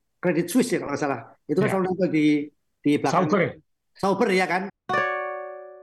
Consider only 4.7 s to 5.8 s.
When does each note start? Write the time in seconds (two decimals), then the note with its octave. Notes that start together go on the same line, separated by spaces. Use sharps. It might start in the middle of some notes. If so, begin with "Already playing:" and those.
4.89 F#4
4.93 D5
4.97 C#5